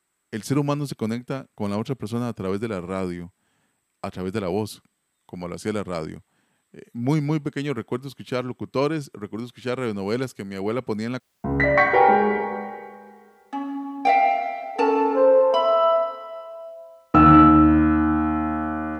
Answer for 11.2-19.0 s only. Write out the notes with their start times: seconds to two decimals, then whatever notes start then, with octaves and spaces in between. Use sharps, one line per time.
11.44 C#2
11.60 D5 B6
11.77 F#5 C#6 G6 B6 C#7
11.93 G4 A#4 B4 G5 G#5
12.08 G#3
13.53 C#4
14.05 E5 F5 G5
14.78 C#4 A4 A#4 A5
15.15 C5
15.54 E5 B5
17.14 D#2 E6